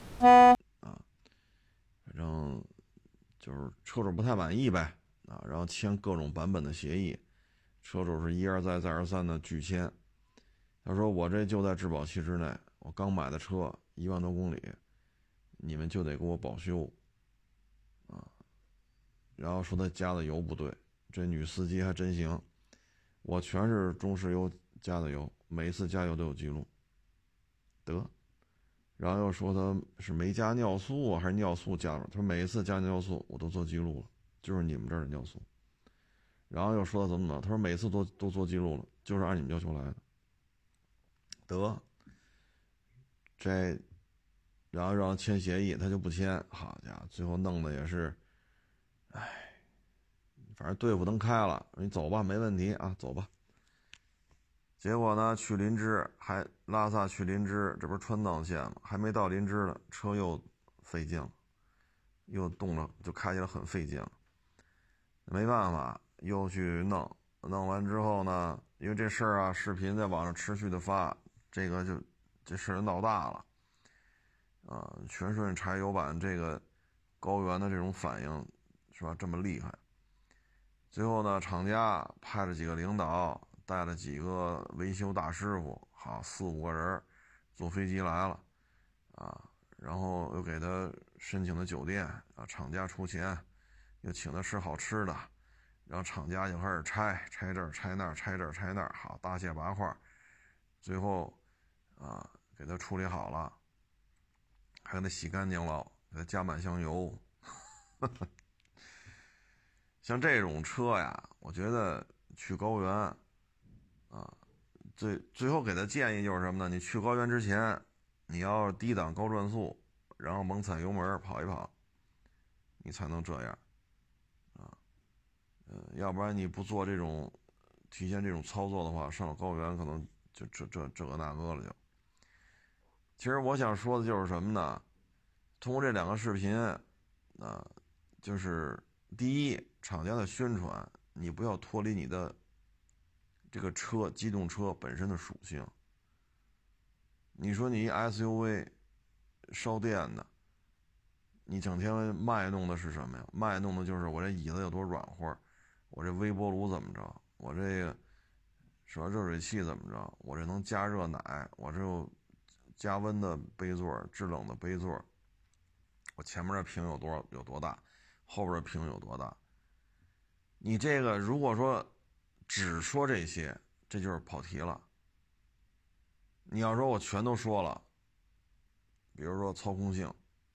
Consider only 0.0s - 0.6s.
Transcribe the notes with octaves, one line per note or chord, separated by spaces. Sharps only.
B3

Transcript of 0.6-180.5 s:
啊，反正就是车主不太满意呗，啊，然后签各种版本的协议，车主是一而再再而三的拒签，他说我这就在质保期之内，我刚买的车一万多公里，你们就得给我保修，啊，然后说他加的油不对。这女司机还真行，我全是中石油加的油，每一次加油都有记录。得，然后又说他是没加尿素还是尿素加了？他说每一次加尿素我都做记录了，就是你们这儿的尿素。然后又说怎么怎么，他说每次都都做记录了，就是按你们要求来的。得，这，然后让签协议，他就不签。好家伙，最后弄的也是，唉。反正队伍能开了，你走吧，没问题啊，走吧。结果呢，去林芝还拉萨去林芝，这不是川藏线吗？还没到林芝呢，车又费劲了，又动了，就开起来很费劲。没办法，又去弄，弄完之后呢，因为这事儿啊，视频在网上持续的发，这个就这事儿闹大了。啊，全顺柴油版这个高原的这种反应是吧？这么厉害。最后呢，厂家派了几个领导，带了几个维修大师傅，好四五个人，坐飞机来了，啊，然后又给他申请的酒店，啊，厂家出钱，又请他吃好吃的，然后厂家就开始拆，拆这儿拆那儿，拆这儿拆那儿，好大卸八块，最后，啊，给他处理好了，还给他洗干净了，给他加满箱油。像这种车呀，我觉得去高原，最最后给的建议就是什么呢？你去高原之前，你要低档高转速，然后猛踩油门跑一跑，你才能这样，啊，呃，要不然你不做这种提前这种操作的话，上了高原可能就这这这个那个了就。其实我想说的就是什么呢？通过这两个视频，啊，就是第一。厂家的宣传，你不要脱离你的这个车机动车本身的属性。你说你一 SUV 烧电的，你整天卖弄的是什么呀？卖弄的就是我这椅子有多软和，我这微波炉怎么着，我这个什么？热水器怎么着？我这能加热奶，我这有加温的杯座，制冷的杯座。我前面的屏有多少有多大，后边的屏有多大？你这个如果说只说这些，这就是跑题了。你要说我全都说了，比如说操控性，